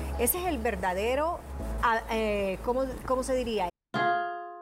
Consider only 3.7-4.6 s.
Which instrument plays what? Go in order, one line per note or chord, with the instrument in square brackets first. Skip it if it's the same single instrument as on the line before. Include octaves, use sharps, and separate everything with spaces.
[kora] F4 G#4